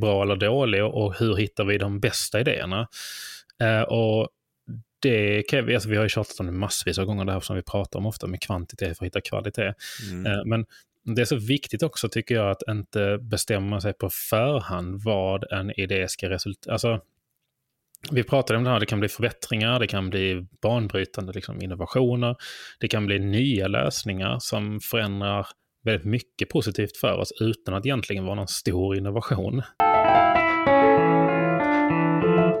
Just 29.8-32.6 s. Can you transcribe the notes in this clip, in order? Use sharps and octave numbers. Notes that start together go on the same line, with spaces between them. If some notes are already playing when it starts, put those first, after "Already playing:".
Already playing: A4 F5 G5
E5
E4 G5
F5
E4 E5
C#4 C#5
A4
E3
F4
D4
E3
F3 A4
E5